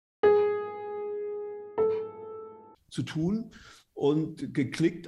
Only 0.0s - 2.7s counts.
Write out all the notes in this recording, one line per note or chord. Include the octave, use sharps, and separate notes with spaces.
G#4
A4